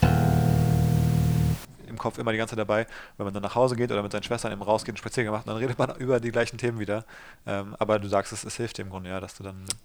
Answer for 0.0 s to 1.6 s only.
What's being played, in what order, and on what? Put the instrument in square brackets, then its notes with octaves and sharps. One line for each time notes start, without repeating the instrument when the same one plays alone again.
[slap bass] D#1 E2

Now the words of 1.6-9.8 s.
im Kopf immer die ganze Zeit dabei. Wenn man dann nach Hause geht oder mit seinen Schwestern eben rausgeht und Spaziergang macht, dann redet man über die gleichen Themen wieder. Ähm, aber du sagst, es, es hilft dir im Grunde, ja, dass du dann.